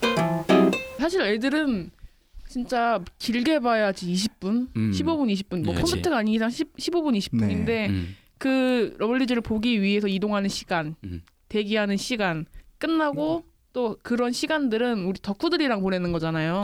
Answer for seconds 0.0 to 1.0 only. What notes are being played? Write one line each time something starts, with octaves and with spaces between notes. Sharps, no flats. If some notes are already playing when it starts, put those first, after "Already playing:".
A#3 B4 C5
E3 F3
F#3 G3 C4 E4 G#4 D#5
C5